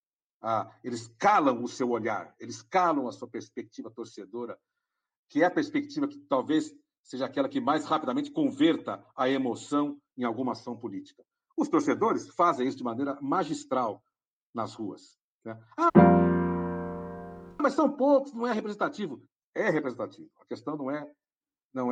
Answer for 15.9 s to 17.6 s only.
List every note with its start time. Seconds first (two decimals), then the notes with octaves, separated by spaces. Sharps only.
15.95 F2 G3 A#3 A#4 F5